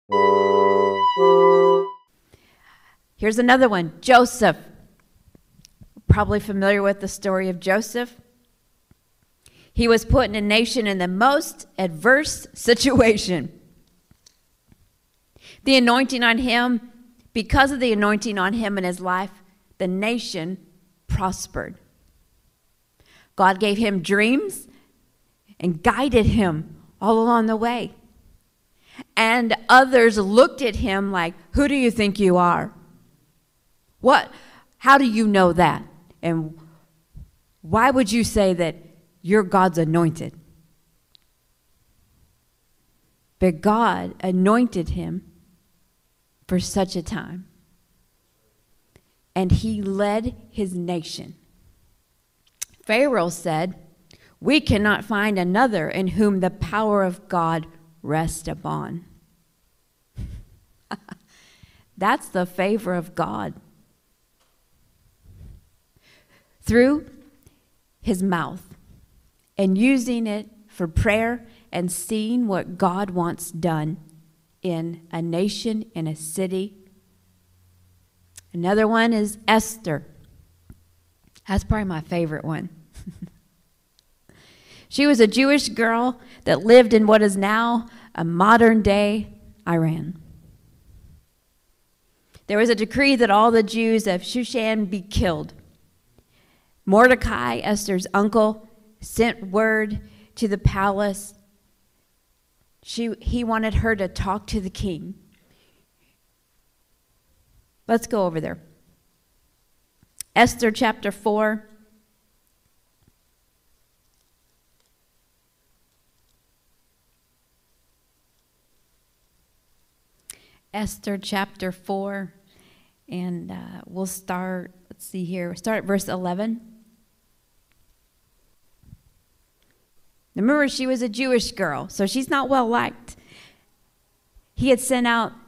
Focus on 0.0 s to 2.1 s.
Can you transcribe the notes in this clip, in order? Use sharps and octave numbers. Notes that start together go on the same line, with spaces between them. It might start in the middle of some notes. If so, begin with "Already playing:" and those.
G2 G#4 B5
F3 G4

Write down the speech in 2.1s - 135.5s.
Here's another one Joseph. Probably familiar with the story of Joseph. He was put in a nation in the most adverse situation. The anointing on him, because of the anointing on him in his life, the nation prospered. God gave him dreams and guided him all along the way. And others looked at him like, Who do you think you are? What, how do you know that? And why would you say that you're God's anointed? But God anointed him for such a time. And he led his nation. Pharaoh said, We cannot find another in whom the power of God rests upon. That's the favor of God. Through his mouth and using it for prayer and seeing what God wants done in a nation, in a city. Another one is Esther. That's probably my favorite one. she was a Jewish girl that lived in what is now a modern day Iran. There was a decree that all the Jews of Shushan be killed. Mordecai, Esther's uncle, sent word to the palace. She, he wanted her to talk to the king. Let's go over there. Esther chapter 4. Esther chapter 4, and uh, we'll start, let's see here, start at verse 11. Remember, she was a Jewish girl, so she's not well liked. He had sent out,